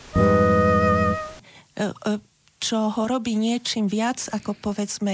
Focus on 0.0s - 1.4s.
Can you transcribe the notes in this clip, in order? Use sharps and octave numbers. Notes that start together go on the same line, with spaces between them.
F2 G#2 G3 B4 D#5